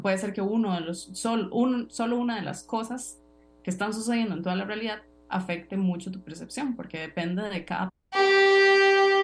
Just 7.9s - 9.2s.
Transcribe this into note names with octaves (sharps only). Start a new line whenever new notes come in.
G4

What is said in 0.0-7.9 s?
Puede ser que uno de los, sol, un, solo una de las cosas que están sucediendo en toda la realidad afecte mucho tu percepción, porque depende de cada